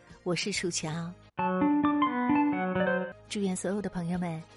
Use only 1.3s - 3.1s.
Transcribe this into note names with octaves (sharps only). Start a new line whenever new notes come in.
F#3 A5
D4
D4 D6
C6
B3
D4
A5
F#3 F#5
F#3 D5
C5